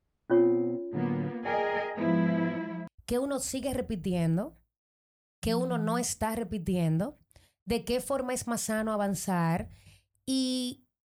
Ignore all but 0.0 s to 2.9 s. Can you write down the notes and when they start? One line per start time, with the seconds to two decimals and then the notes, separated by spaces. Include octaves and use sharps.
0.30 B2 C4 C#4 F4 C#5
0.93 A2 D3 F#3 A#3 B3
1.45 G#4 A#4 D5 D#5 G5 G#5
1.97 G#2 F3 G#3 B3 E4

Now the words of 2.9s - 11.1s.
que uno sigue repitiendo, que uno no está repitiendo, de qué forma es más sano avanzar. Y